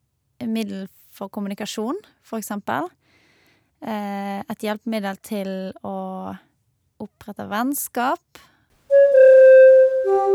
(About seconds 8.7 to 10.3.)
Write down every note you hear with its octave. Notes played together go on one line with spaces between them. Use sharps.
C#5
C5
G4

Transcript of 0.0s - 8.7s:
middel for kommunikasjon, for eksempel. Eh, et hjelpemiddel til å opprette vennskap